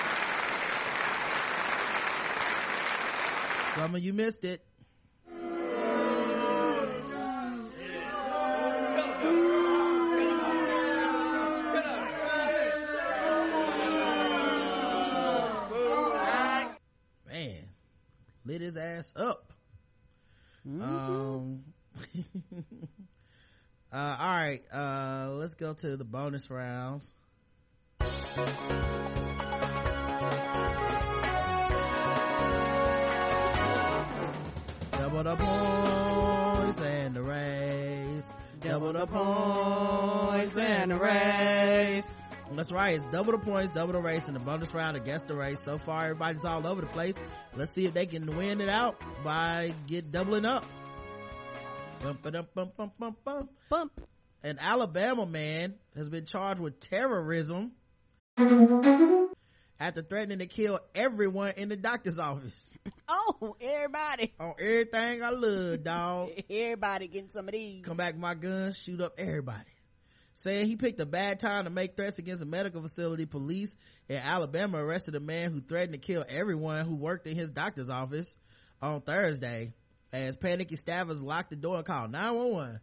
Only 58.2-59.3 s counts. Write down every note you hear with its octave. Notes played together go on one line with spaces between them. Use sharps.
B3
B3
A#3
B3
C#4
E4
F#4